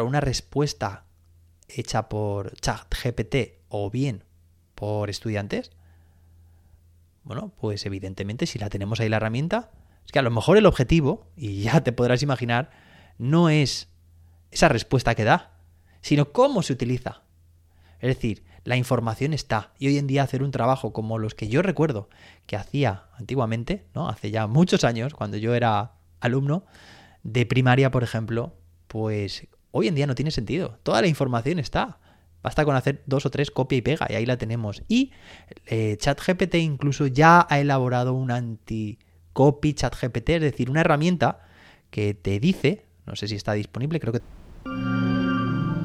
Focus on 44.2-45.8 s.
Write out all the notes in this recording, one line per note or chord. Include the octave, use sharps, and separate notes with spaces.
A#2 F#3 C4 D6 F6 G6
D3 E3 D4